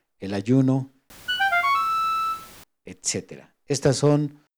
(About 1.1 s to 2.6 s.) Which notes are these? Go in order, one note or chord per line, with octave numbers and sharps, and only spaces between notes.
F#6
G5
F5
C#6
E6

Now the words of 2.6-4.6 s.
etc. Estas son